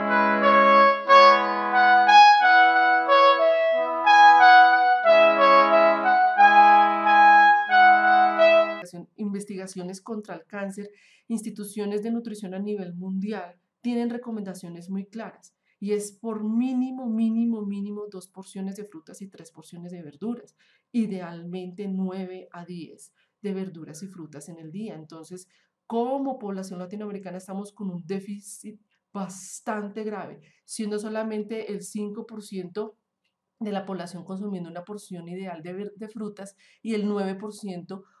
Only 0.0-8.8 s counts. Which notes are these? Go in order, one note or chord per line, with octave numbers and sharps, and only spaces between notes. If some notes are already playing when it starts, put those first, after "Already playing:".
Already playing: G#3 C#4 E4
B4
C#5
G#3 B3 E4 C#5
F#5
G#5
B3 E4 F#5
F#5
C#5
E5
B3 E4
G#5
F#5
F#5
G#3 C#4 E4 E5
C#5
E5
F#5
G#3 E4 G#5
G#5
G#3 E4 F#5
F#5
E5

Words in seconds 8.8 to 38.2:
investigaciones contra el cáncer, instituciones de nutrición a nivel mundial, tienen recomendaciones muy claras. Y es por mínimo, mínimo, mínimo dos porciones de frutas y tres porciones de verduras. Idealmente nueve a diez de verduras y frutas en el día. Entonces, como población latinoamericana estamos con un déficit bastante grave, siendo solamente el 5% de la población consumiendo una porción ideal de, frutas y el 9%